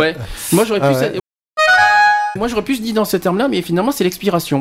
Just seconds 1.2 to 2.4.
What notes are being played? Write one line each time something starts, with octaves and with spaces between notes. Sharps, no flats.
D#5
F#5
G#5